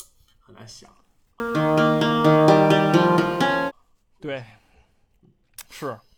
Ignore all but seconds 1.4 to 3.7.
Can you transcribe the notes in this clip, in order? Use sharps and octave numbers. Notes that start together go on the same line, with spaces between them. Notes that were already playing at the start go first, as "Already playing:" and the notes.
Already playing: A#3
D#3
A#3
A#3
D#3
G3
G3
F3
F3
C#4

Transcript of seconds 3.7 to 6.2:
对，是。